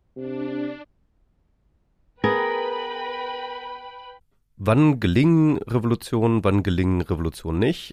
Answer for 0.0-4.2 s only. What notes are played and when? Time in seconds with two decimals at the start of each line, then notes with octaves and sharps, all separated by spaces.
0.16 C3 D4
2.24 B3 G#4 A#4 B4 G5 B5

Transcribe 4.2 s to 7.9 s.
wann gelingen Revolutionen, wann gelingen Revolutionen nicht?